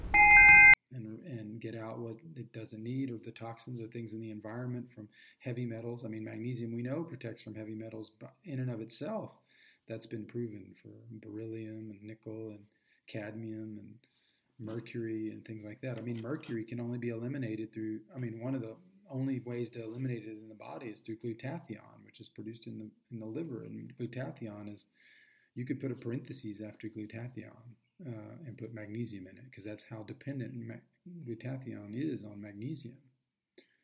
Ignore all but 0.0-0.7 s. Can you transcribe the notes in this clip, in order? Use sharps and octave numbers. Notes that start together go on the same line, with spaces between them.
G#5 C7 D#7
C7 D#7
G6
C7 D#7